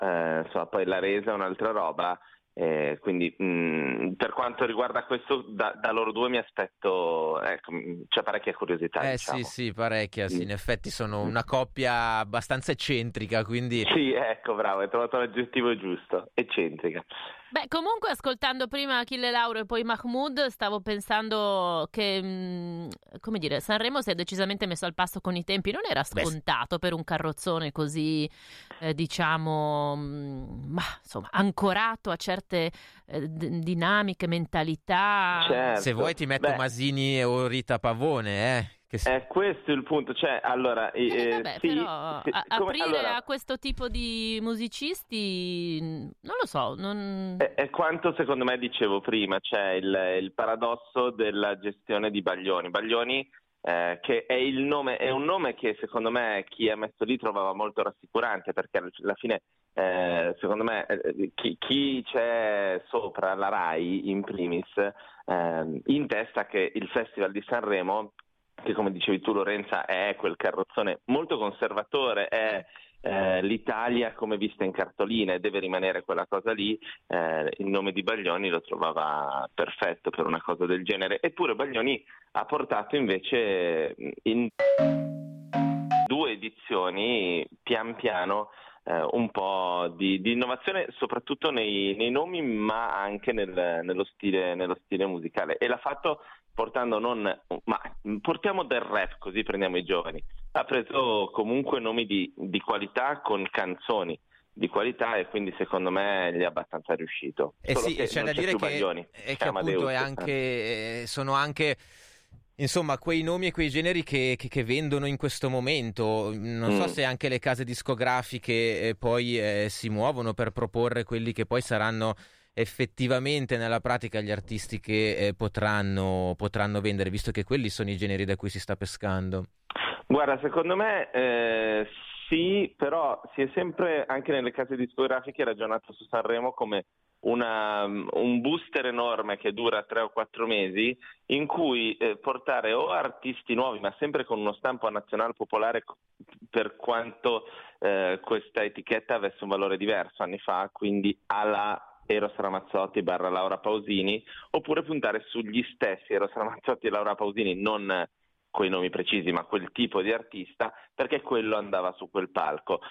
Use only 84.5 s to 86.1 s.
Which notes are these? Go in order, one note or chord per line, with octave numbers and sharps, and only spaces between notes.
C#5
D#3 A#3 C#4 D#5
D#3 A#3 C#4 F5
F#5